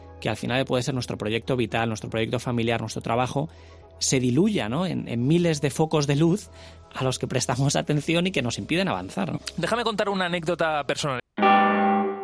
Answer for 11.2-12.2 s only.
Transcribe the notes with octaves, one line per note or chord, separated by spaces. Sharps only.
G#2 G4